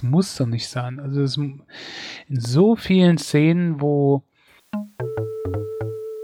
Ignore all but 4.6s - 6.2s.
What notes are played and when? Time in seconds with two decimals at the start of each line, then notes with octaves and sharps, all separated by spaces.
4.73 G#3
5.00 B2 A4
5.17 A2
5.45 F#2
5.54 G#2
5.81 A2